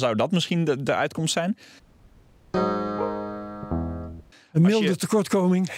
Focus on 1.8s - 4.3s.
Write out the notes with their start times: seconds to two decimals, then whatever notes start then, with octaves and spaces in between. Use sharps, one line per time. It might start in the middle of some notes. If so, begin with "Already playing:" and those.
2.54 G#2 F#3 D#4
2.98 G#4 A#4 C5
3.71 E2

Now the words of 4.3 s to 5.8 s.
Een milde tekortkoming.